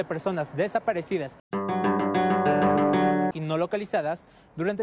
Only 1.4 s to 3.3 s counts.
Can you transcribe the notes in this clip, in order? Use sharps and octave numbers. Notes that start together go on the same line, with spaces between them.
G2
F#3
G2
G2
F#3
G2
D3
G2
G2
F#3